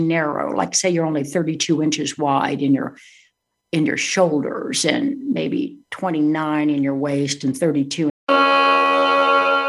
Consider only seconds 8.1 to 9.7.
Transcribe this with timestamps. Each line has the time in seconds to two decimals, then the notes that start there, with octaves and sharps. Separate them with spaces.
8.29 C#4